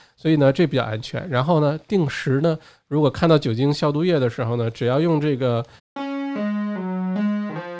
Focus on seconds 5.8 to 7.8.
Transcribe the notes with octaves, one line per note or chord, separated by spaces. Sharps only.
C#4
G#3
F#3
G#3
D#3
F3